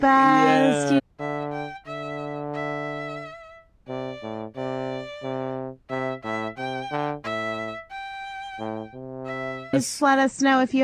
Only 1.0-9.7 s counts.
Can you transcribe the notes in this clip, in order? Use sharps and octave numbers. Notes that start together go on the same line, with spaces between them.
D3 E5
G5
D3 E5
E5
C3 D5
A2
C3 D5
C3
C3 E5
A2 E5
C3 G5
D3
A2 E5
G5
A2
C3
E5